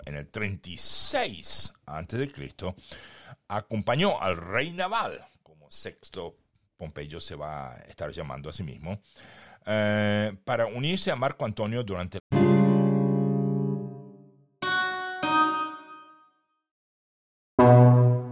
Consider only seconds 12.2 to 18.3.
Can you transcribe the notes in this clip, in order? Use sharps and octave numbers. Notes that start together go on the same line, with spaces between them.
C#3 G3 G#3 D4 F4
F#4
D#4
B2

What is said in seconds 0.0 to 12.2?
en el 36 a.C., acompañó al rey naval, como Sexto Pompeyo se va a estar llamando a sí mismo, eh, para unirse a Marco Antonio durante